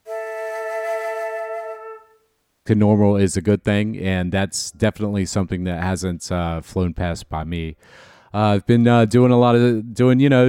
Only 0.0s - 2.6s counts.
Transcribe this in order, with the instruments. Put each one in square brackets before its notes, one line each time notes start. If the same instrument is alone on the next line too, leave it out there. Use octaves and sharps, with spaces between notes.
[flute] A4 [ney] E5